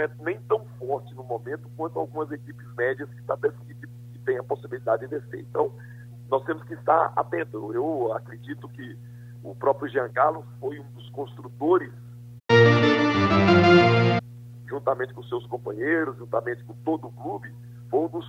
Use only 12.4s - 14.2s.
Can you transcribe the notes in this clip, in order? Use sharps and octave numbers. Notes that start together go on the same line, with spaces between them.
A#2 A#4
D4
D4 A4
D4
G2
G2 E4
F3 F4
F3 F4
A#2
F3